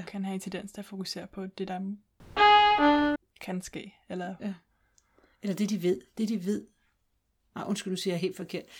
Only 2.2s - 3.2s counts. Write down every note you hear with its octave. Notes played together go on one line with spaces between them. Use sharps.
G#4
D4